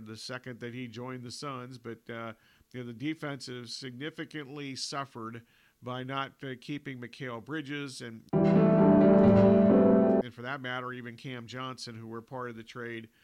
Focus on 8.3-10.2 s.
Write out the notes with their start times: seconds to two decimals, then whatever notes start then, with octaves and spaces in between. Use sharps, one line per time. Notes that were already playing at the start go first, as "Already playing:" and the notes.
8.33 E3 G3
8.55 A3
8.78 G3 A3 D4 A4
9.01 G3
9.23 A2 G3
9.69 G3 A3 C4 F#4 B4